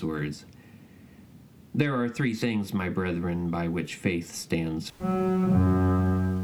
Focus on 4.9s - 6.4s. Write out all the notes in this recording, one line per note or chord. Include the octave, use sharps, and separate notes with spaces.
F#3
F#2